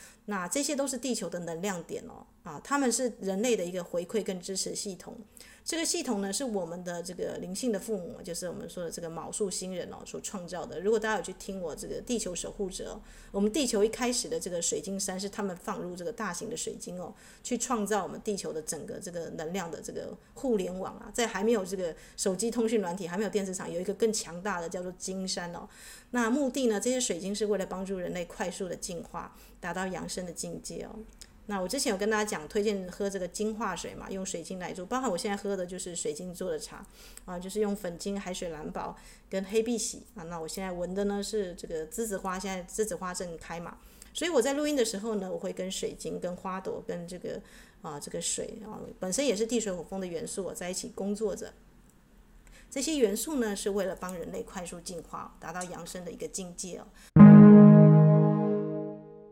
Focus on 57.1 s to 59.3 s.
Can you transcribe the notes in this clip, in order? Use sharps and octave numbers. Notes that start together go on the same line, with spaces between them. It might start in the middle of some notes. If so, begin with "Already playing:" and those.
D#3 G#3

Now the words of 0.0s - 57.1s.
那这些都是地球的能量点哦，啊，他们是人类的一个回馈跟支持系统。这个系统呢，是我们的这个灵性的父母，就是我们说的这个昴宿星人哦所创造的。如果大家有去听我这个地球守护者，我们地球一开始的这个水晶山是他们放入这个大型的水晶哦，去创造我们地球的整个这个能量的这个互联网啊。在还没有这个手机通讯软体，还没有电磁场，有一个更强大的叫做金山哦。那目的呢，这些水晶是为了帮助人类快速的进化，达到养生的境界哦。那我之前有跟大家讲，推荐喝这个净化水嘛，用水晶来做，包括我现在喝的就是水晶做的茶，啊，就是用粉晶、海水蓝宝跟黑碧玺啊。那我现在闻的呢是这个栀子花，现在栀子花正开嘛，所以我在录音的时候呢，我会跟水晶、跟花朵、跟这个啊这个水啊，本身也是地水火风的元素，我在一起工作着。这些元素呢，是为了帮人类快速进化，达到扬升的一个境界哦。